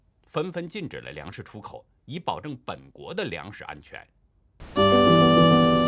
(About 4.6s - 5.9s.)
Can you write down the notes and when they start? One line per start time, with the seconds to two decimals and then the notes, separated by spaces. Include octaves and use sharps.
4.77 G2 D5
4.92 B3
5.07 E3
5.21 B3
5.37 E3
5.51 B3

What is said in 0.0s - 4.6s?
纷纷禁止了粮食出口，以保证本国的粮食安全。